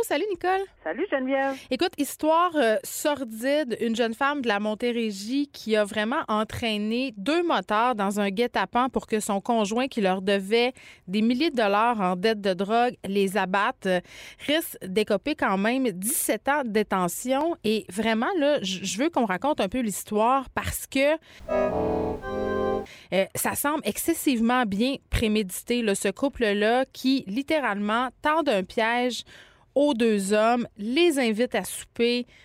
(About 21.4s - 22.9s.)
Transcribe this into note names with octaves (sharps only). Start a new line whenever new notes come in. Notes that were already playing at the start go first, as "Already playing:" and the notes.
G3 B3 C#5 D#5 E5
E2 B2 D3 E3 F#3
F2 G#2 G4 C5 G5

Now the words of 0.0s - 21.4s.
Salut Nicole. Salut Geneviève. Écoute, histoire euh, sordide, une jeune femme de la Montérégie qui a vraiment entraîné deux motards dans un guet-apens pour que son conjoint qui leur devait des milliers de dollars en dette de drogue les abatte, risque d'écoper quand même 17 ans de détention et vraiment là, je veux qu'on raconte un peu l'histoire parce que